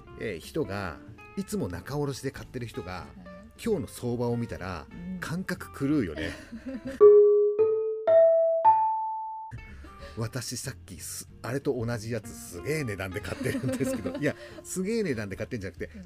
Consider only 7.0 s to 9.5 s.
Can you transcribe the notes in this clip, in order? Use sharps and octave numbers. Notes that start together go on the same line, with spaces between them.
G#4
A4
E5
A5